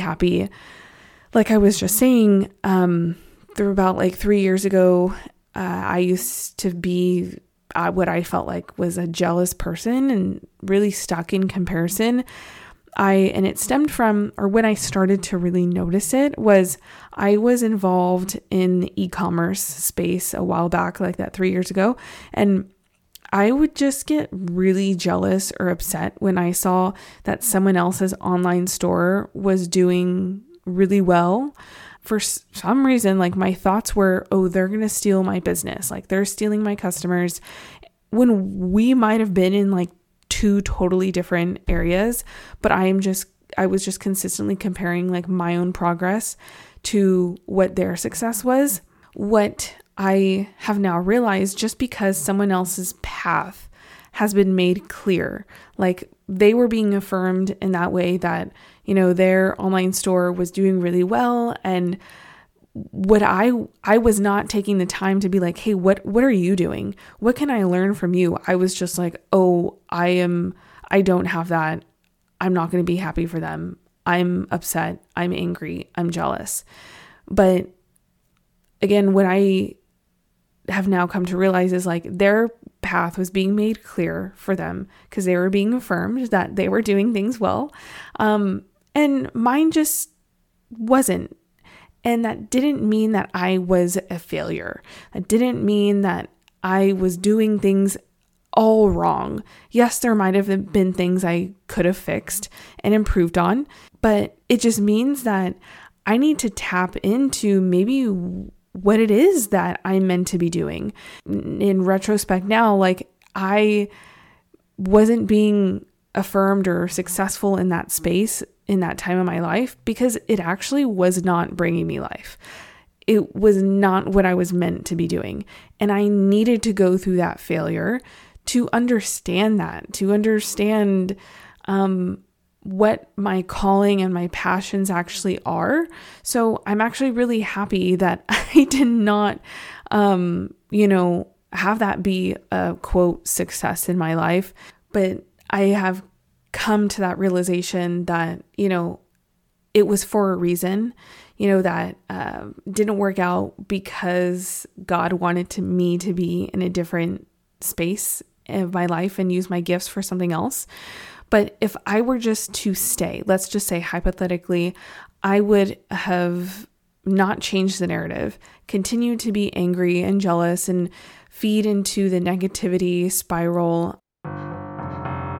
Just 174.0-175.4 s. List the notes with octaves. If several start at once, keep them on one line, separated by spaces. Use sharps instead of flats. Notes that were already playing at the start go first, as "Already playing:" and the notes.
G1
G1
F1
F1